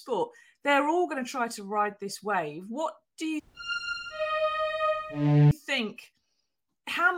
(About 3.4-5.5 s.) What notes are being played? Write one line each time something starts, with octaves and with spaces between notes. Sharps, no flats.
F6
D#5
D3